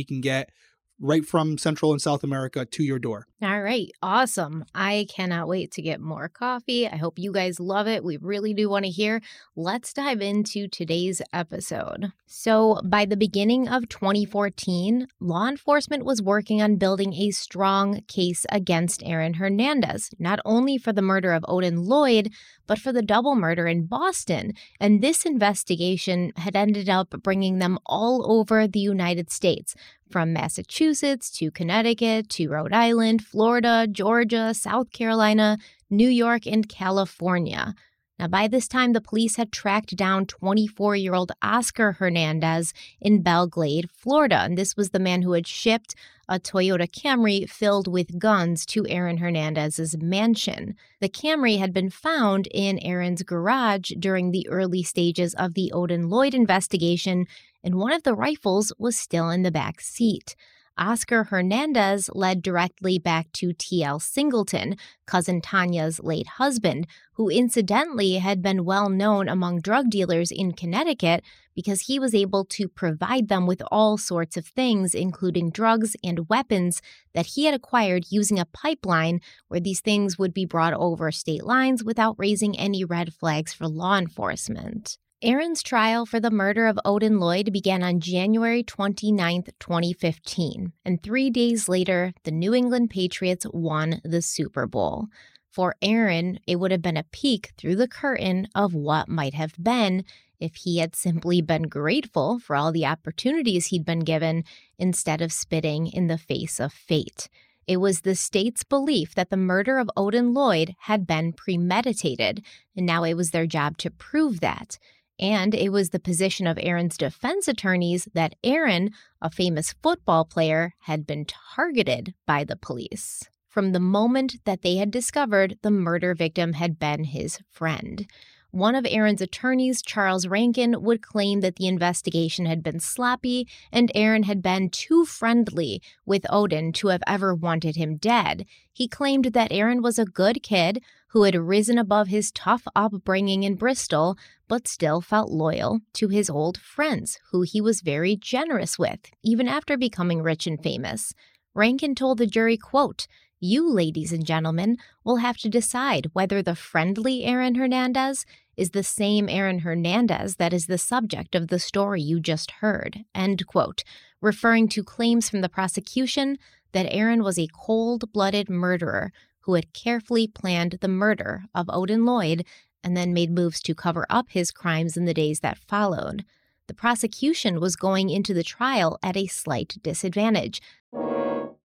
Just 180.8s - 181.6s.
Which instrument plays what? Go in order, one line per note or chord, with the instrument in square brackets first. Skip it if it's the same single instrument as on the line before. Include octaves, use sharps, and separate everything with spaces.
[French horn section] D2 A2 D#3 A#3 B3 C#5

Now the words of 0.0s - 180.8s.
can get right from Central and South America to your door. All right. Awesome. I cannot wait to get more coffee. I hope you guys love it. We really do want to hear. Let's dive into today's episode. So, by the beginning of 2014, law enforcement was working on building a strong case against Aaron Hernandez, not only for the murder of Odin Lloyd, but for the double murder in Boston. And this investigation had ended up bringing them all over the United States, from Massachusetts to Connecticut to Rhode Island, Florida, Georgia, South Carolina, New York, and California. Now, by this time, the police had tracked down 24 year old Oscar Hernandez in Belle Glade, Florida. And this was the man who had shipped a Toyota Camry filled with guns to Aaron Hernandez's mansion. The Camry had been found in Aaron's garage during the early stages of the Odin Lloyd investigation, and one of the rifles was still in the back seat. Oscar Hernandez led directly back to T.L. Singleton, cousin Tanya's late husband, who incidentally had been well known among drug dealers in Connecticut because he was able to provide them with all sorts of things, including drugs and weapons that he had acquired using a pipeline where these things would be brought over state lines without raising any red flags for law enforcement. Aaron's trial for the murder of Odin Lloyd began on January 29, 2015, and three days later, the New England Patriots won the Super Bowl. For Aaron, it would have been a peek through the curtain of what might have been if he had simply been grateful for all the opportunities he'd been given instead of spitting in the face of fate. It was the state's belief that the murder of Odin Lloyd had been premeditated, and now it was their job to prove that. And it was the position of Aaron's defense attorneys that Aaron, a famous football player, had been targeted by the police from the moment that they had discovered the murder victim had been his friend. One of Aaron's attorneys, Charles Rankin, would claim that the investigation had been sloppy and Aaron had been too friendly with Odin to have ever wanted him dead. He claimed that Aaron was a good kid who had risen above his tough upbringing in Bristol, but still felt loyal to his old friends, who he was very generous with, even after becoming rich and famous. Rankin told the jury, quote, you, ladies and gentlemen, will have to decide whether the friendly Aaron Hernandez is the same Aaron Hernandez that is the subject of the story you just heard. End quote. Referring to claims from the prosecution that Aaron was a cold blooded murderer who had carefully planned the murder of Odin Lloyd and then made moves to cover up his crimes in the days that followed. The prosecution was going into the trial at a slight disadvantage